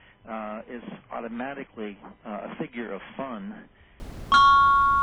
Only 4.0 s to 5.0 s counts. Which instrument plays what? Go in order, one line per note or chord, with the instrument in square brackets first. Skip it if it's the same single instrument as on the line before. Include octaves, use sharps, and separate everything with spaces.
[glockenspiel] C#6 F6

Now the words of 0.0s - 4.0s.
uh, is automatically uh, a figure of fun,